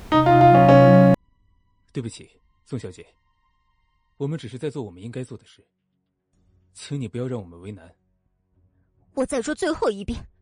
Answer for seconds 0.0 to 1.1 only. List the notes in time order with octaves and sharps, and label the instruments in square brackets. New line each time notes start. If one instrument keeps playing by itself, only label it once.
[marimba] C3 [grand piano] D#4
[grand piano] F4
[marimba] C3
[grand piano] F4
[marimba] F#3 [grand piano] C#4
[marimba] C3 [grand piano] C#4
[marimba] F#3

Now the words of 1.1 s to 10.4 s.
对不起，宋小姐，我们只是在做我们应该做的事。请你不要让我们为难。我再说最后一遍，